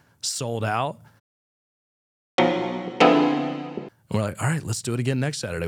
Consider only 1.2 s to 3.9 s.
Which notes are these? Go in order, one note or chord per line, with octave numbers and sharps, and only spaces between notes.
B1 F3 F#3
D3 F3 B3 C4 E4 G#4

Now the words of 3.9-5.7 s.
And we're like, all right, let's do it again next Saturday.